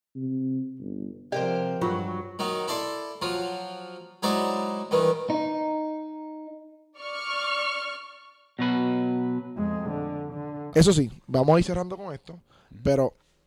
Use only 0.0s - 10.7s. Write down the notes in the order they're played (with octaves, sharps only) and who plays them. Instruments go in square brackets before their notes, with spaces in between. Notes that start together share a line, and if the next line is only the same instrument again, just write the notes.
[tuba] C3
G1
[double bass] C3 F3 [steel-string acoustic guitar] G4 A#4 C5 [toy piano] D5 D#5
[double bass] G2 [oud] F#3 [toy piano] F4
[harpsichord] D#3 F#3 D#4
E4 A4 D5 C6
F3 F#3 F4
F#3 G#3 D#4 E4 C5 D5
G2 D#3 E3
[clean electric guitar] D#4
[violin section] D5 C#6 F6
[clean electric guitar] B2 F#3 B4
[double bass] F2 G#3
D3
D3